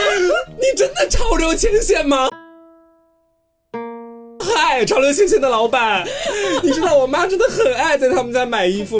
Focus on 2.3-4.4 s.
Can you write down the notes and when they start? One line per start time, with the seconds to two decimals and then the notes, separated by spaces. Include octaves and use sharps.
2.31 E4
3.74 A#3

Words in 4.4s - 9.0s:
嗨，潮流前线的老板，你知道我妈真的很爱在他们家买衣服。